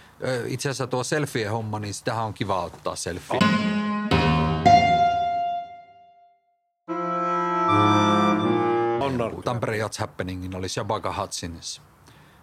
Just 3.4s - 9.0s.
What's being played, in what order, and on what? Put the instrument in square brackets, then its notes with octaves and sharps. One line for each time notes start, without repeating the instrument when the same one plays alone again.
[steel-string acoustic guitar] G#3
D#2
F5
[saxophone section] F3 E4
[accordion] G#2 D6
A#2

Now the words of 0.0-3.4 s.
itse asiassa tuo selfie-homma, niin sitähän on kiva ottaa selfie.